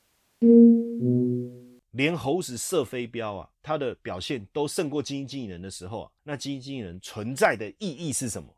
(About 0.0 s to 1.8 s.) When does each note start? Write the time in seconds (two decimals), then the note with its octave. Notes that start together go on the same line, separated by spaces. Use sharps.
0.42 A#3
1.00 B2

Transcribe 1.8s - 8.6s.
连猴子射飞镖啊，它的表现都胜过基金经理人的时候啊，那基金经理人存在的意义是什么？